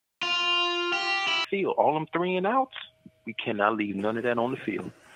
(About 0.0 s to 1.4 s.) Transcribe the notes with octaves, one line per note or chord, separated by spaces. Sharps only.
F4
G4
E4